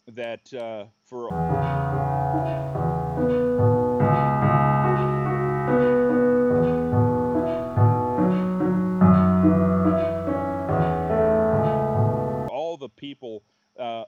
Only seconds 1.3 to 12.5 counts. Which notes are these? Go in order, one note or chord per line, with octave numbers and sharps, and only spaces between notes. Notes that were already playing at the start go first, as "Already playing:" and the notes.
Already playing: E2
C#3
C#3
E4
E2
B3
B2
C#2
C#2
F#4
F#4
B3
B3
E2
B2
E4
B2
F#3
F#3
F#2
E3
E4
C#4
E2
A3
C#2
B2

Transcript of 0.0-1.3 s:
that uh, for